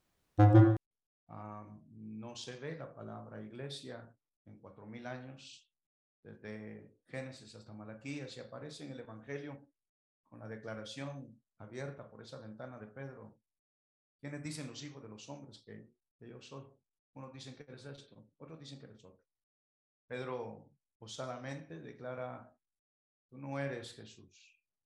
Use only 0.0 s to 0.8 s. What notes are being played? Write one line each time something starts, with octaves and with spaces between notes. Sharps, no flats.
G#2
A2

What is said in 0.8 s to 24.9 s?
Ah, no se ve la palabra iglesia en cuatro mil años, desde Génesis hasta Malaquías, y aparece en el Evangelio con la declaración abierta por esa ventana de Pedro. ¿Quiénes dicen los hijos de los hombres que, que yo soy? Unos dicen que eres esto, otros dicen que eres otro. Pedro osadamente declara, tú no eres Jesús,